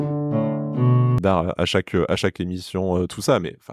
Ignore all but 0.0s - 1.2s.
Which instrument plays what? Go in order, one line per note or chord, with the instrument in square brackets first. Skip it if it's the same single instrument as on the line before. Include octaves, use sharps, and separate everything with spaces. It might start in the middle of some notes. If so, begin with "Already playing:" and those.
Already playing: [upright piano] D3
[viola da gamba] A2
B2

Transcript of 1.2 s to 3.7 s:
Barr à chaque à chaque émission euh, tout ça. Mais